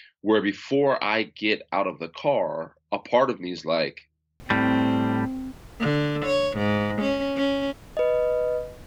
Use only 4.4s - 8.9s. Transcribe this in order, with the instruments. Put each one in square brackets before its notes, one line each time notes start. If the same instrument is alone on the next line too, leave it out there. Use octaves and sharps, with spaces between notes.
[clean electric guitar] A2 G3 [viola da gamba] C4
[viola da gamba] D3
C#5
G#2
C#4
C#4
[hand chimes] B4 D#5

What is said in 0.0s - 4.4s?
where before I get out of the car, a part of me is like,